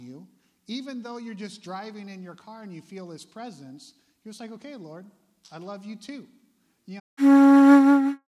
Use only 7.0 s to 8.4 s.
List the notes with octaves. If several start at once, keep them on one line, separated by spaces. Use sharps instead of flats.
C#4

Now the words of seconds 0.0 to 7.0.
you, even though you're just driving in your car and you feel his presence, you're just like, okay, Lord, I love you too. You